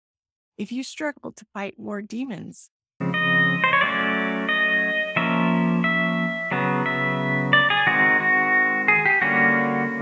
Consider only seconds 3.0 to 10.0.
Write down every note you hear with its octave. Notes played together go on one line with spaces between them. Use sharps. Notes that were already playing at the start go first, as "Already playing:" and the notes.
Already playing: C#3 F3 G#3 C4
D#5
C5
C#5
F#3 A3 C#4 D5
D#5
F3 A#3 C#4 E5
E5
C#3 F#3 B3
E5
D5
G#4
D#3 G#3 C4 F#4
F#4
G#4
G4
D3 G3 A#3 C#4 F#4